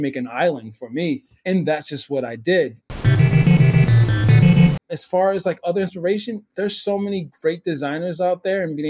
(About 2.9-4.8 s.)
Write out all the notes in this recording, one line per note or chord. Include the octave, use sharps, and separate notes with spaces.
G#2 C3
C3 D#3
C3 D#3
D3 F3
C3 D#3
C3 D#3
A#2
G#2
A#2 D3
D3 F3
D3 F3